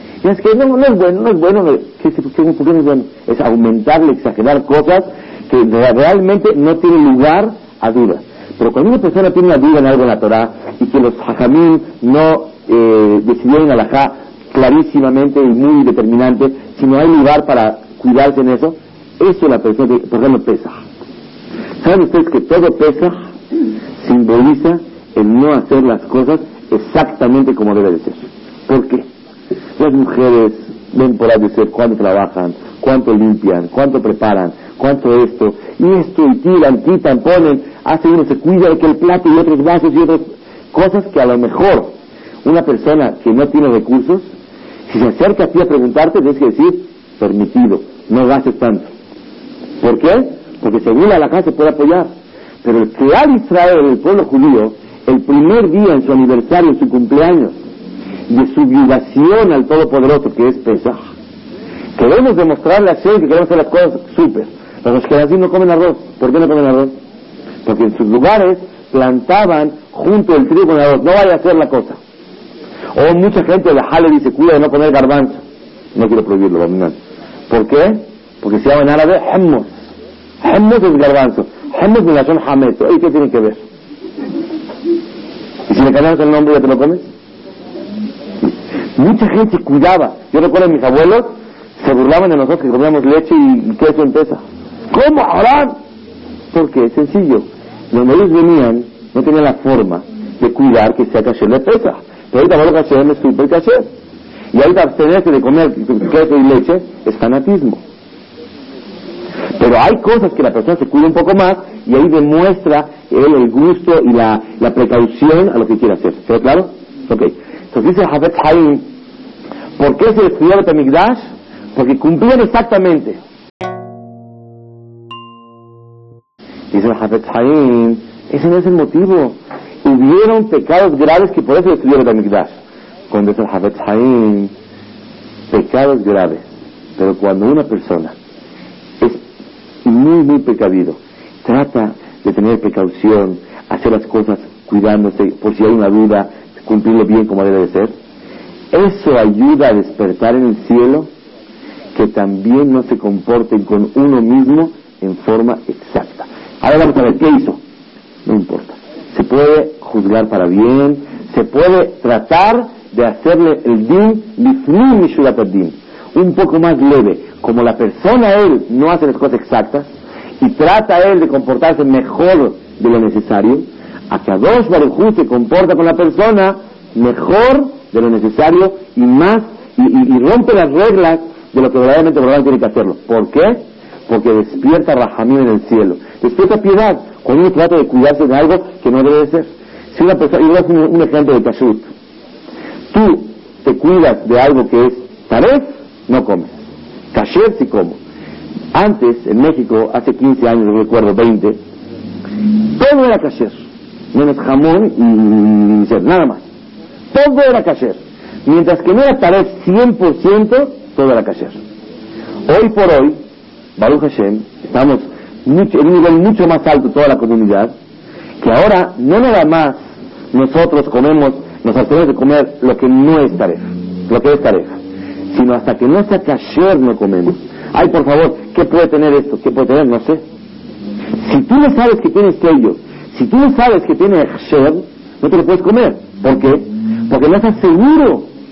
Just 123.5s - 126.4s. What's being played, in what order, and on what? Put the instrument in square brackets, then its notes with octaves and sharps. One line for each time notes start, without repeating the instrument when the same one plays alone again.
[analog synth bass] A#2 [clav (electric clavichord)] F#3 F#4 [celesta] D#5 F5
[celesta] C6 F7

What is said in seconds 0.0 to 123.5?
Y es que no, no es bueno, no es bueno. ¿Qué, qué, qué, no es bueno? Es aumentarle, exagerar cosas que realmente no tienen lugar a dudas. Pero cuando una persona tiene una duda en algo en la Torah y que los hajamim no eh, decidieron alajá clarísimamente y muy determinante, si no hay lugar para cuidarse en eso, eso la persona, por ejemplo, pesa. ¿Saben ustedes que todo pesa simboliza el no hacer las cosas exactamente como debe de ser? ¿Por qué? Las mujeres ven por ahí cuánto trabajan, cuánto limpian, cuánto preparan, cuánto esto, y esto, y tiran, quitan, ponen, hace uno, se cuida de que el plato y otros vasos y otras cosas que a lo mejor una persona que no tiene recursos, si se acerca a ti a preguntarte, tienes que decir, permitido, no gastes tanto. ¿Por qué? Porque según la casa se puede apoyar. Pero el al Israel, el pueblo judío, el primer día en su aniversario, en su cumpleaños, de su violación al Todopoderoso, que es Pesach, queremos demostrarle a Hashem que queremos hacer las cosas súper. Los así no comen arroz. ¿Por qué no comen arroz? Porque en sus lugares plantaban junto el trigo con arroz. No vaya a hacer la cosa. O mucha gente de la dice, cuida de no comer garbanzo. No quiero prohibirlo, ¿Por qué? Porque se llama en árabe hemos. Hemos es garbanzo. De la zona hamet. ¿Y qué tiene que ver? le cambiamos el nombre ya te lo comes. Mucha gente cuidaba. Yo recuerdo a mis abuelos se burlaban de nosotros que comíamos leche y, queso en pesa. ¿Cómo ahora? Porque es sencillo. Donde ellos venían no tenían la forma de cuidar que sea caché de pesa. Pero ahorita lo caché es súper caché. Y ahorita abstenerse de comer queso y leche es fanatismo. Pero hay cosas que la persona se cuida un poco más y ahí demuestra él el gusto y la, la precaución a lo que quiere hacer. ¿Está claro? Ok. Entonces dice Hafez Haim, ¿por qué se destruyó el Tamigdash? Porque cumplían exactamente.